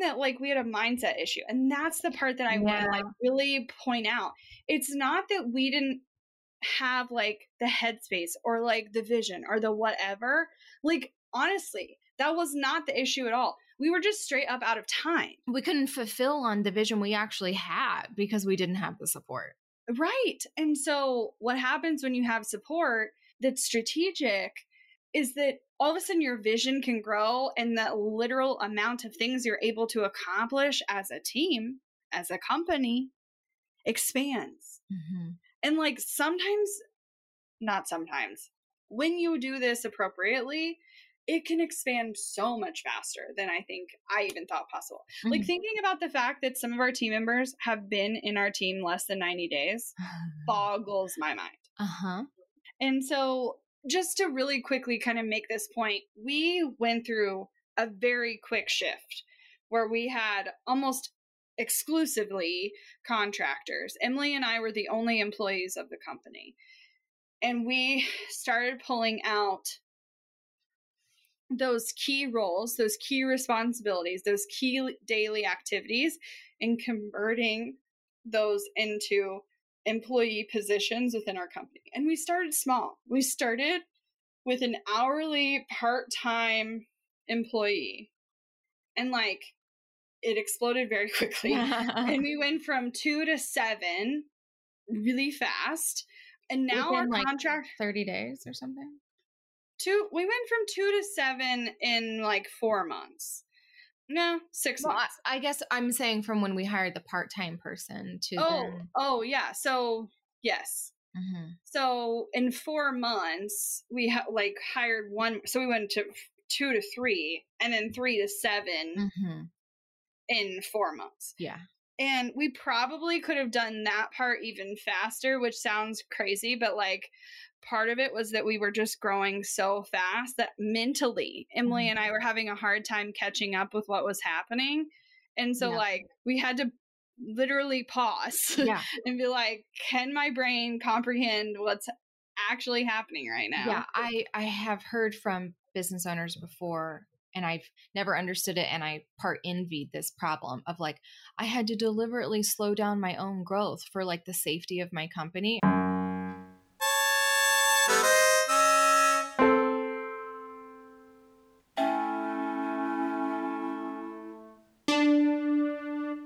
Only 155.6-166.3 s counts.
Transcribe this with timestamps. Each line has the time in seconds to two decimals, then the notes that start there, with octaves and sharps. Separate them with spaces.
155.63 F#2
156.82 C#5 A5
157.88 G3 A3 B3
158.03 C5 D#5
158.49 C#4 D#5 E6
159.39 C4 A4
161.77 A3 C#4 E4 E5 G5
164.88 D4